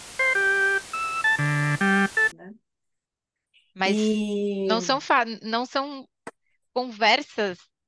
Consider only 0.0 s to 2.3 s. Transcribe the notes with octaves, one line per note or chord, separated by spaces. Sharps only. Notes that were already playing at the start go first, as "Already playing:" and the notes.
C5
G4
E6
A5
D3
G3
A4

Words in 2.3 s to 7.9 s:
né? Mas e... não são não são conversas,